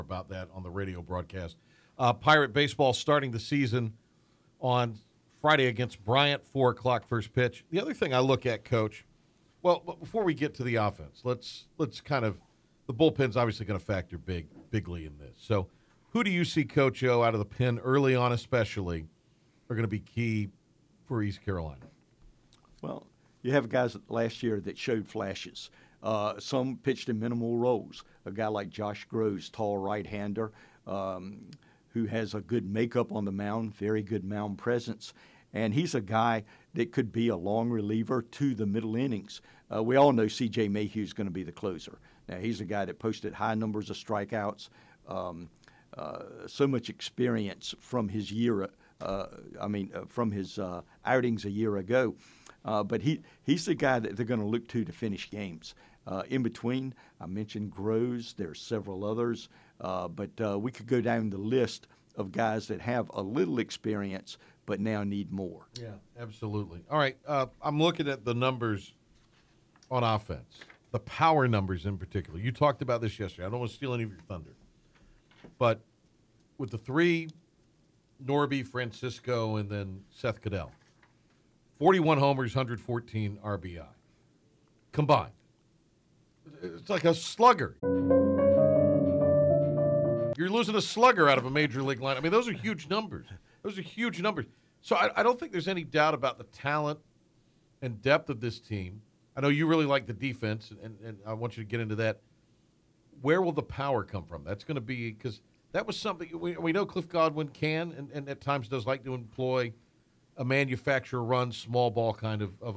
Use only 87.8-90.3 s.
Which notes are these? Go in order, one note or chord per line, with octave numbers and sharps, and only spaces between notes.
F#2 B4
F#2
C5
G#3
G2 C#5
D3 D#5
G2 D5
F#2 D5
D3
D5
D3
F3 E5
A#2
D5
A#2
A#2 D5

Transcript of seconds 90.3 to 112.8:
You're losing a slugger out of a major league line. I mean, those are huge numbers. Those are huge numbers. So I, I don't think there's any doubt about the talent and depth of this team. I know you really like the defense, and, and I want you to get into that. Where will the power come from? That's going to be because that was something we, we know Cliff Godwin can and, and at times does like to employ a manufacturer run small ball kind of, of